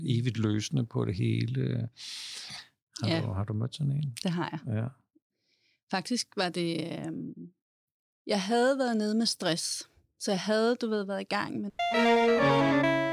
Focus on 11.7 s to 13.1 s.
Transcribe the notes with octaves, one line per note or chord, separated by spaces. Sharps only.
F5
A#3 A#4 E5
F5
F5
E5
C#3 C#4 D5
A#4
E4
D4
E4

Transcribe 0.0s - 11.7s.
evigt løsende på det hele. Har, ja. du, har du mødt sådan en? Det har jeg. Ja. Faktisk var det... Øh, jeg havde været nede med stress, så jeg havde, du ved, været i gang med